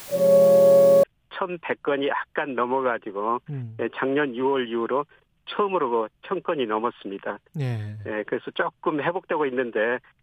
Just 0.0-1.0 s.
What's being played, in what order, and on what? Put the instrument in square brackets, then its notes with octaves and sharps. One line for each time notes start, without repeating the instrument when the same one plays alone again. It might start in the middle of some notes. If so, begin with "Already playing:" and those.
[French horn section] C3 F3 G#3 C#5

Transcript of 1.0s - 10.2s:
1,100건이 약간 넘어가지고, 음. 예, 작년 6월 이후로 처음으로 그 1,000건이 넘었습니다. 예. 예, 그래서 조금 회복되고 있는데,